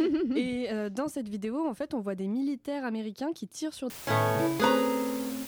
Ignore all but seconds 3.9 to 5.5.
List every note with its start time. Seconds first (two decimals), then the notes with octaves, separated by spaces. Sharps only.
4.07 A2 D#3 A3 B3 C#4
4.35 C#3 E4
4.59 A3 C4 C#4 G#4 B4 A#5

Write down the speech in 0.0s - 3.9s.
Et euh, dans cette vidéo, en fait, on voit des militaires américains qui tirent sur